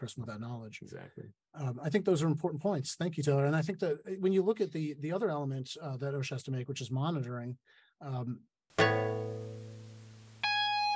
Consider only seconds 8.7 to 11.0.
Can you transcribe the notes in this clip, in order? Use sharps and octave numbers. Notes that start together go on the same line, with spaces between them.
A2 B3 C#5
G#5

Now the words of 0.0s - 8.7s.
person with that knowledge. Exactly. Um, I think those are important points. Thank you, Taylor. And I think that uh, when you look at the the other element uh, that OSHA has to make, which is monitoring, um,